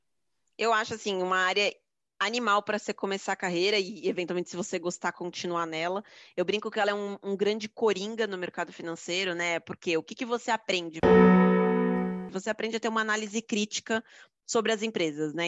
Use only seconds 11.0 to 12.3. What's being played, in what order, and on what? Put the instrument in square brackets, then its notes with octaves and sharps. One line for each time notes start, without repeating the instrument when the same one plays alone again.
[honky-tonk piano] F#3 B3 A4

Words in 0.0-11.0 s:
Eu acho assim uma área animal para você começar a carreira e, eventualmente, se você gostar, continuar nela. Eu brinco que ela é um, um grande coringa no mercado financeiro, né? Porque o que, que você aprende?